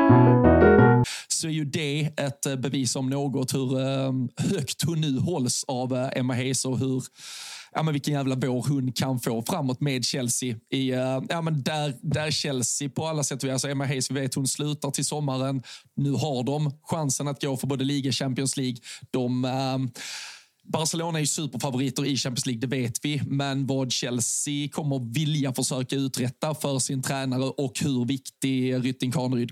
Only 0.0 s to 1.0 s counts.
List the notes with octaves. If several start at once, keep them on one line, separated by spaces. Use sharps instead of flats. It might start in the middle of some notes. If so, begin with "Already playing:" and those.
Already playing: C#4 E4
B2
B3
E2 D#4 F#4
G#3 F#4 A#4
B2 F#4 A#4